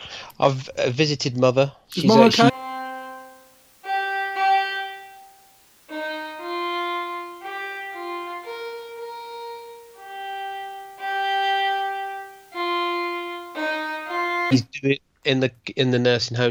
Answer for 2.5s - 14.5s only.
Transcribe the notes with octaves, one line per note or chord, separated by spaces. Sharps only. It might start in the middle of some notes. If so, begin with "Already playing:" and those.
Already playing: C4
G4
G4
D#4
F4
G4
F4
A#4
A#4
G4
G4
F4
D#4
F4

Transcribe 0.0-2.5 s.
I've uh, visited mother. She's, uh, okay?